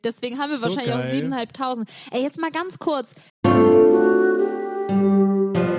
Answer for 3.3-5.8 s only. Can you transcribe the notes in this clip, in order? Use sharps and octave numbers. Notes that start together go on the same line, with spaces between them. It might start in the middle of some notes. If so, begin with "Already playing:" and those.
A3 C4 D4 F4 C#5
F#4
G4
G3
F3 G3 B3 C5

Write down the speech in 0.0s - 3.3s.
Deswegen haben wir So wahrscheinlich auch geil. siebeneinhalbtausend. Ey, jetzt mal ganz kurz.